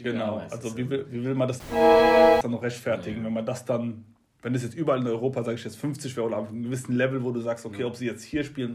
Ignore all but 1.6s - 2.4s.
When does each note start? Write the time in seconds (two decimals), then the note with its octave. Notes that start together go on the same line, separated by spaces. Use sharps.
1.72 A#3 E4 B4 E5 G#5